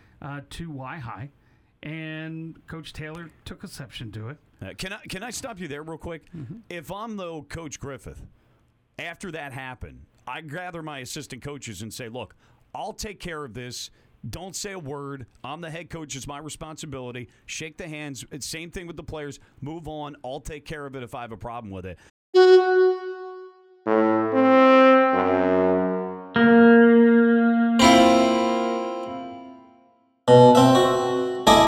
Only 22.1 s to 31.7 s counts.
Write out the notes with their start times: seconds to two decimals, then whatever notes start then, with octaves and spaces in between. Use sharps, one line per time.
22.34 F#4
23.86 A2
24.33 C4
25.14 F#2
26.36 A#3
27.80 C4 E4 F4
30.28 B2
30.55 C4 E5
30.75 F#4
31.47 E4 G#4 A4 D#5 E5 D6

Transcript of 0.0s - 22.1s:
uh, to Y High, and Coach Taylor took exception to it. Uh, can I can I stop you there real quick? Mm-hmm. If I'm though Coach Griffith, after that happened, I gather my assistant coaches and say, "Look, I'll take care of this. Don't say a word. I'm the head coach. It's my responsibility. Shake the hands. It's same thing with the players. Move on. I'll take care of it if I have a problem with it.